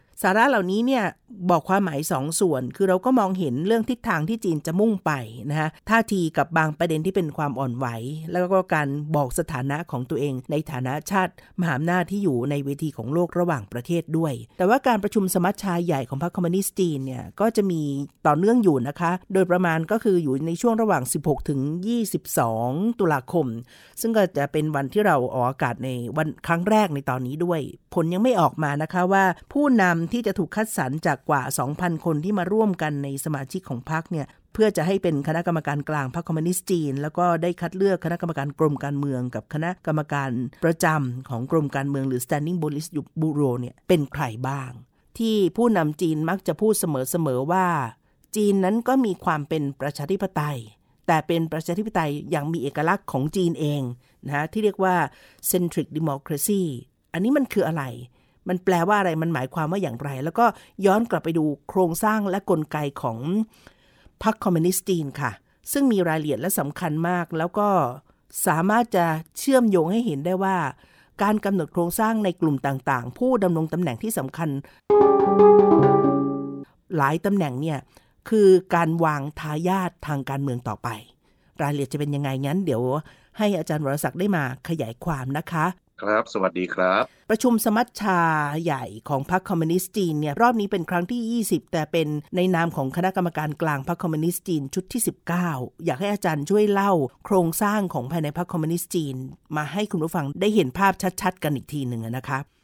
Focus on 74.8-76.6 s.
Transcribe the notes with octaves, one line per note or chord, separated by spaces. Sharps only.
G#4
C#4 G4
G4
G3
G#4
G3
G4
E4
C#3 G4
C#4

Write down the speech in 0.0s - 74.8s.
สาระเหล่านี้เนี่ยบอกความหมายสองส่วน คือเราก็มองเห็นเรื่องทิศทางที่จีนจะมุ่งไปนะฮะท่าทีกับบางประเด็นที่เป็นความอ่อนไหวแล้วก็การบอกสถานะของตัวเอง ในฐานะชาติมหาอำนาจที่อยู่ในเวทีของโลกระหว่างประเทศด้วย แต่ว่าการประชุมสมัชชาใหญ่ของพรรคคอมมิวนิสต์จีนเนี่ยก็จะมี ต่อเนื่องอยู่นะคะ โดยประมาณก็คืออยู่ในช่วงระหว่าง 16 ถึง 22 ตุลาคม ซึ่งก็จะเป็นวันที่เราออกอากาศในวันครั้งแรกในตอนนี้ด้วยผลยังไม่ออกมานะคะว่าผู้นำที่จะถูกคัดสรรจากกว่า 2,000 คนที่มาร่วมกันในสมาชิกของพรรคเนี่ยเพื่อจะให้เป็นคณะกรรมการกลางพรรคคอมมิวนิสต์จีน แล้วก็ได้คัดเลือกคณะกรรมการกรมการเมือง กับคณะกรรมการ ประจำของกรมการเมืองหรือ Standing Police Bureau เนี่ยเป็นใครบ้าง ที่ผู้นำจีนมักจะพูดเสมอๆว่าจีนนั้นก็มีความเป็นประชาธิปไตยแต่เป็นประชาธิปไตยอย่างมีเอกลักษณ์ของจีนเองนะฮะที่เรียกว่า centric democracy อันนี้มันคืออะไรมันแปลว่าอะไรมันหมายความว่าอย่างไร แล้วก็ย้อนกลับไปดูโครงสร้างและกลไกของพรรคคอมมิวนิสต์จีนค่ะซึ่งมีรายละเอียดและสำคัญมาก แล้วก็สามารถจะเชื่อมโยงให้เห็นได้ว่าการกำหนดโครงสร้างในกลุ่มต่างๆ ผู้ดำรงตำแหน่งที่สำคัญ